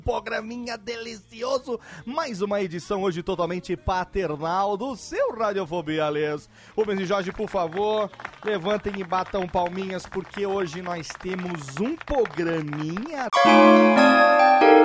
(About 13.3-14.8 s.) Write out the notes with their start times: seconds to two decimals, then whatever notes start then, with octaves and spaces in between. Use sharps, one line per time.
13.33 C#5 F5 B5 C#6 D6
13.45 A3 D#4 F4 G#5 C6 D7
13.76 F5
13.96 C4 D5 A5 D#6 G#6
14.39 G5
14.61 D#4 G4 A4 A#4 F5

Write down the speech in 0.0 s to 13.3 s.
programinha delicioso, mais uma edição hoje totalmente paternal do seu Radiofobia, Aliás. Rubens e Jorge, por favor, levantem e batam palminhas, porque hoje nós temos um programinha